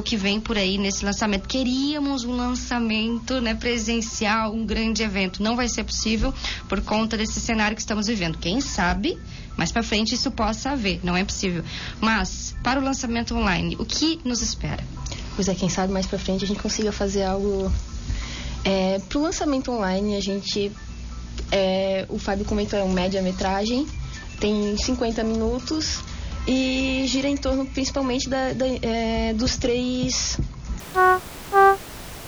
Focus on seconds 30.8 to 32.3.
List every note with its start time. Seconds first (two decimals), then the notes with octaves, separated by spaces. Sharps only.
30.96 F#4
31.54 G4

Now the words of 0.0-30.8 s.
o que vem por aí nesse lançamento. Queríamos um lançamento, né? Presencial, um grande evento. Não vai ser possível por conta desse cenário que estamos vivendo. Quem sabe mais para frente isso possa haver, não é possível. Mas para o lançamento online, o que nos espera? Pois é, quem sabe mais para frente a gente consiga fazer algo é, Para o lançamento online, a gente. É, o Fábio comentou, é um média-metragem, tem 50 minutos e gira em torno principalmente da, da, é, dos três